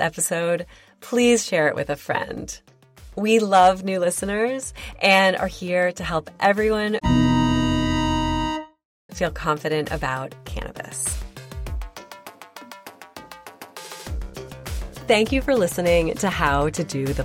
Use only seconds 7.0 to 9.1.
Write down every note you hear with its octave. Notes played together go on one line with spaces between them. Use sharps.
F1 E2 D#4 A#5 B5